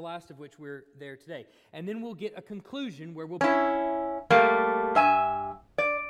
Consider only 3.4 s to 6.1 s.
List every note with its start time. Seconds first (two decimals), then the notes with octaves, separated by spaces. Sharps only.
3.41 C#4 E4
4.30 G3 A3 A#3
4.95 G2 E5 G#5
5.78 D5